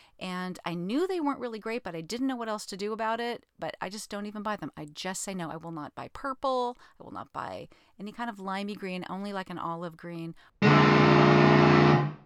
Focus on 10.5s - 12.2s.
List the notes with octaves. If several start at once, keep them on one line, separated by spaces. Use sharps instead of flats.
D3 G#3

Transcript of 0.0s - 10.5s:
And I knew they weren't really great, but I didn't know what else to do about it. But I just don't even buy them. I just say no. I will not buy purple. I will not buy any kind of limey green, only like an olive green.